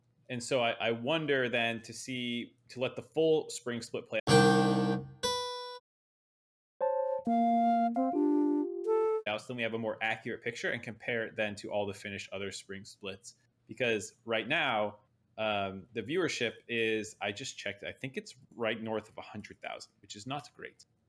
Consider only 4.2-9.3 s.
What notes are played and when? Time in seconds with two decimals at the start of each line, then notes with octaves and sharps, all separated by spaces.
4.27 C2 D#3 D4 G5
5.23 B4
6.81 C5 C#5 A5
7.27 A#3 F5
7.96 C4 F5
8.13 D4 F4 G4
8.86 A4